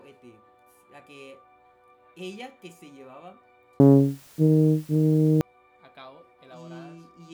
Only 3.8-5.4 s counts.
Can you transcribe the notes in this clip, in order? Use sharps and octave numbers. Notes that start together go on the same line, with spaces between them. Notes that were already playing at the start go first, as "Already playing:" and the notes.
Already playing: C#3
D#3
D#3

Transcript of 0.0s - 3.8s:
este, a que ella que se llevaba